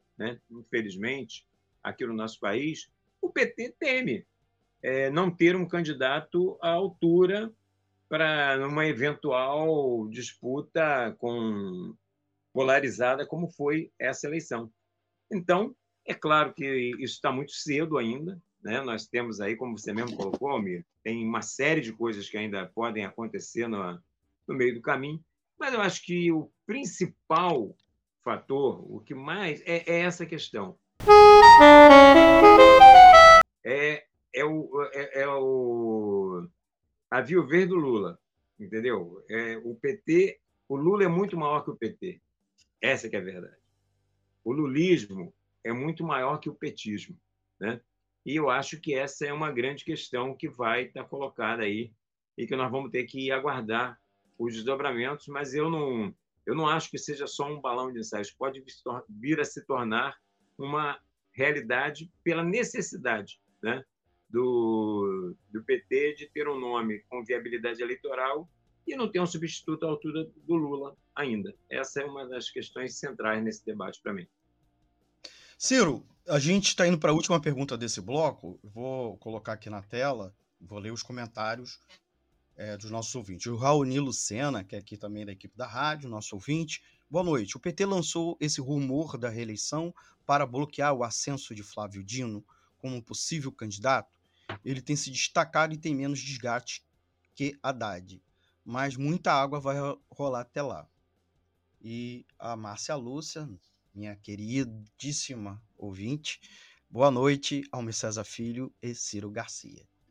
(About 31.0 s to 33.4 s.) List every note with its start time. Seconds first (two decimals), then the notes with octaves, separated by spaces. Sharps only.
31.09 G#4
31.42 A#5
31.60 D4
31.89 C#4
32.14 E4
32.42 G#4
32.58 C5
32.81 G5
32.94 F#5
33.13 E5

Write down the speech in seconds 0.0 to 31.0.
né, infelizmente, aqui no nosso país, o PT teme é, não ter um candidato à altura para uma eventual disputa com polarizada como foi essa eleição. Então, é claro que isso está muito cedo ainda, né? Nós temos aí, como você mesmo colocou, Almir, tem uma série de coisas que ainda podem acontecer no, no meio do caminho, mas eu acho que o principal fator, o que mais é, é essa questão,